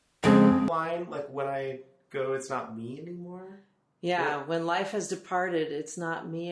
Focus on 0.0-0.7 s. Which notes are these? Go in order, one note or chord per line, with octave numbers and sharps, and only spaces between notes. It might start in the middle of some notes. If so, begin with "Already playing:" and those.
F2 C#3 G#3 C4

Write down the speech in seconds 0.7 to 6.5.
line? Like when I go, it's not me anymore. Yeah, Yeah. when life has departed, it's not me